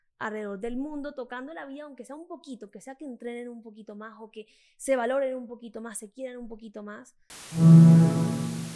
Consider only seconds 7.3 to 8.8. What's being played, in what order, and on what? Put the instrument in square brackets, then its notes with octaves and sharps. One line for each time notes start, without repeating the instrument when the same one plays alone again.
[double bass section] A#2 C#3 E3